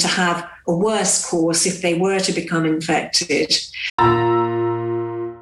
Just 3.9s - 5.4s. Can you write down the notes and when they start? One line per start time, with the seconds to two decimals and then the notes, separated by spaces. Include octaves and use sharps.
3.98 A#2 A#5 E6 A6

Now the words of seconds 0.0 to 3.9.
to have a worse course if they were to become infected.